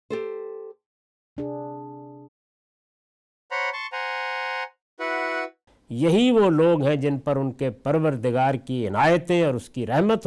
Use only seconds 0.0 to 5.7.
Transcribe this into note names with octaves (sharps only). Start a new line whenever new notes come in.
G4 A4 C5
C3 D4 G#4
C5 C#5 F#5 A#5 B5
A5 C6 C#6
C5 F#5 G#5 A#5
E4 F#4 B4 F#5